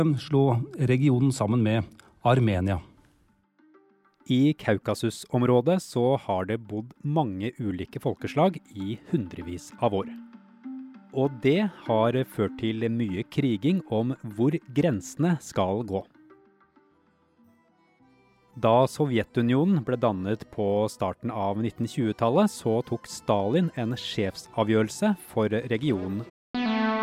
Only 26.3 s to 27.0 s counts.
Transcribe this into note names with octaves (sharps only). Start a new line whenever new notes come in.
B3
A3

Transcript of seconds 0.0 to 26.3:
slå regionen sammen med Armenia. I Kaukasus-området så har det bodd mange ulike folkeslag i hundrevis av år. Og det har ført til mye kriging om hvor grensene skal gå. Da Sovjetunionen ble dannet på starten av 1920-tallet, så tok Stalin en sjefsavgjørelse for regionen